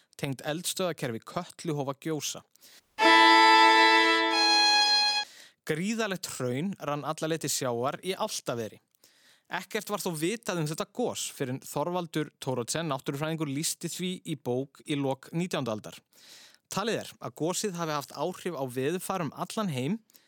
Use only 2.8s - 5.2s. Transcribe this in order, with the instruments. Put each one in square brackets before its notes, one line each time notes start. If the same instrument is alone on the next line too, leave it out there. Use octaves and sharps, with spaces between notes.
[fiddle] E4 A4
G#5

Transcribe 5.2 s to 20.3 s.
Gríðalegt hraun rann alla leiti sjáar í Altaveri. Ekkert var þó vitað um þetta gós fyrir Þorvaldur Tórótsen, náttúrufræðingur, lísti því í bók í lok 19. aldar. Talið er að gósið hafi haft áhrif á veðufarum allan heim,